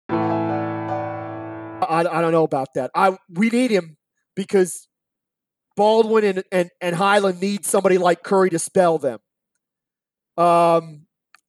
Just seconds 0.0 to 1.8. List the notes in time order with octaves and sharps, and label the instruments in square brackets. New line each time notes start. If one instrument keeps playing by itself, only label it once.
[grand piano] A2 E3 A3
[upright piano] F#5
E5 G#5
D5 F#5
D5 F#5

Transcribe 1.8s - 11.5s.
I, I don't know about that. I we need him because Baldwin and, and, and Hyland need somebody like Curry to spell them. Um,